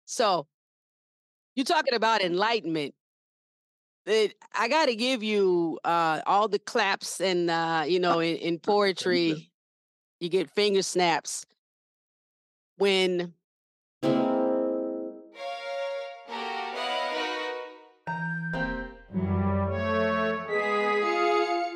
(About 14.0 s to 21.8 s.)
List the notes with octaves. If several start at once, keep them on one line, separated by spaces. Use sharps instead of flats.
G#3 A#3 C4 E4
A#4 C#5 F5
A#3 F#4 G4 A4 A#4
B3 E4 C#5 D#5 F5 F#5
D#4 F#4 A#4 B4
E3 A#5 G6
E1 A#3 C4 G4
F#2 E3 F#3 G3
F3 A3 C#5
G#3 B3 G#4 B6
F4 F5 C#7